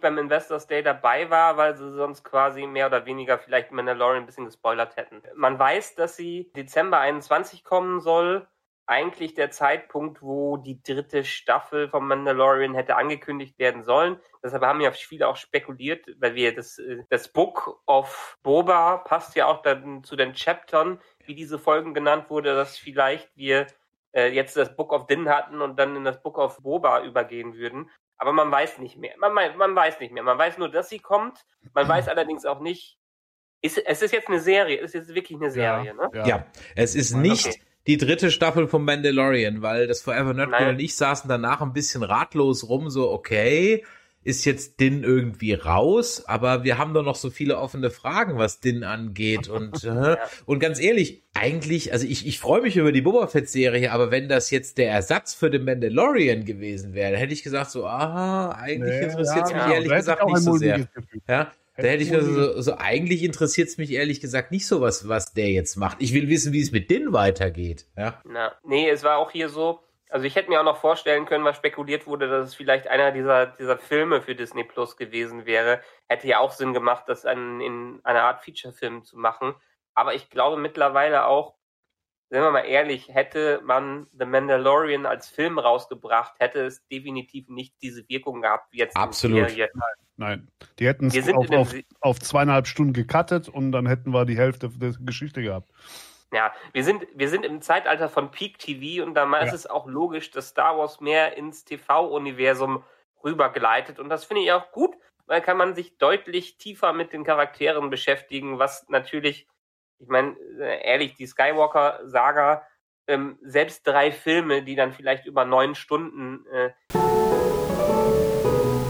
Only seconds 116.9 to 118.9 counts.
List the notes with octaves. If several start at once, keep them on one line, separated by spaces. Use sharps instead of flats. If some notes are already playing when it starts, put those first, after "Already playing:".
F#3 F#4 A4
A3
D2 G#4 B4
D2
F#3 C#5
D5
A3 A4 C#5
D2
D2
B1 G#4 B4
B2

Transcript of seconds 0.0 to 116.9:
beim Investors Day dabei war, weil sie sonst quasi mehr oder weniger vielleicht Mandalorian ein bisschen gespoilert hätten. Man weiß, dass sie Dezember 21 kommen soll. Eigentlich der Zeitpunkt, wo die dritte Staffel vom Mandalorian hätte angekündigt werden sollen. Deshalb haben ja viele auch spekuliert, weil wir das, äh, das Book of Boba passt ja auch dann zu den Chaptern, wie diese Folgen genannt wurde, dass vielleicht wir äh, jetzt das Book of Din hatten und dann in das Book of Boba übergehen würden. Aber man weiß nicht mehr. Man, man, weiß nicht mehr. Man weiß nur, dass sie kommt. Man weiß allerdings auch nicht. Ist, es ist jetzt eine Serie. Es ist jetzt wirklich eine Serie, ne? Ja. Es ist nicht Okay. Die dritte Staffel vom Mandalorian, weil das Forever Nerd Nein. und ich saßen danach ein bisschen ratlos rum, so okay, ist jetzt Din irgendwie raus, aber wir haben doch noch so viele offene Fragen, was Din angeht und äh, und ganz ehrlich, eigentlich, also ich, ich freue mich über die Boba Fett Serie, aber wenn das jetzt der Ersatz für den Mandalorian gewesen wäre, dann hätte ich gesagt so, aha, eigentlich Nee, interessiert es ja, mich genau. ehrlich gesagt nicht so sehr. Gefühl. Ja, da hätte ich mir so, so eigentlich interessiert es mich ehrlich gesagt nicht so was, was der jetzt macht. Ich will wissen, wie es mit Din weitergeht. Ja, Na, nee, es war auch hier so. Also ich hätte mir auch noch vorstellen können, was spekuliert wurde, dass es vielleicht einer dieser, dieser Filme für Disney Plus gewesen wäre. Hätte ja auch Sinn gemacht, das an, in einer Art Feature-Film zu machen. Aber ich glaube mittlerweile auch, sind wir mal ehrlich, hätte man The Mandalorian als Film rausgebracht, hätte es definitiv nicht diese Wirkung gehabt wie jetzt Absolut. die Serie. Nein. Die hätten es auf, auf, auf zweieinhalb Stunden gecuttet und dann hätten wir die Hälfte der Geschichte gehabt. Ja, wir sind, wir sind im Zeitalter von Peak TV und da ist Ja. es auch logisch, dass Star Wars mehr ins TV-Universum rübergleitet. Und das finde ich auch gut, weil kann man sich deutlich tiefer mit den Charakteren beschäftigen, was natürlich, ich meine, äh, ehrlich, die Skywalker-Saga, ähm, selbst drei Filme, die dann vielleicht über neun Stunden äh,